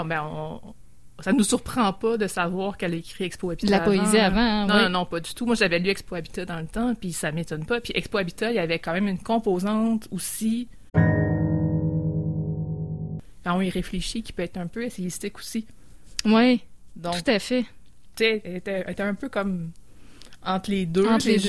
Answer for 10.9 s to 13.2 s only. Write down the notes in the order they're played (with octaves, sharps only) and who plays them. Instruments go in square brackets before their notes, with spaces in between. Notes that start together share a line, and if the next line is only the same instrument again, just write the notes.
[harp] E1 G#2 D#3 B3 G#6 A#6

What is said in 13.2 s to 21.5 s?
quand on y réfléchit, qui peut être un peu essayistique aussi. Oui, tout à fait. Tu sais, elle était, un peu comme entre les deux entre déjà.